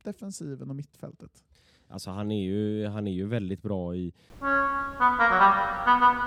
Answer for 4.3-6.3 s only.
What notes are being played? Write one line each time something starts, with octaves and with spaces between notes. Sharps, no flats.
C#4
B3
A#3
F#3
G3
B3
B3